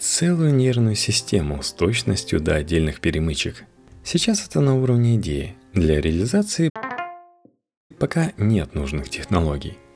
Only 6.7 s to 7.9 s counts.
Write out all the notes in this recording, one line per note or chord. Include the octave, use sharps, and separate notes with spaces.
A3
C4
B3
F4